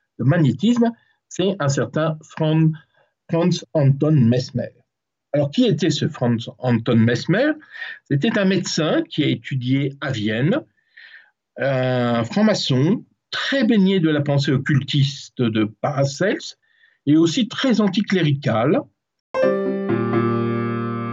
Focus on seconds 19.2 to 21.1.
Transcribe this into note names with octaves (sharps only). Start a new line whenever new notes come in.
C5
G3 D5
G3
A#2
A#2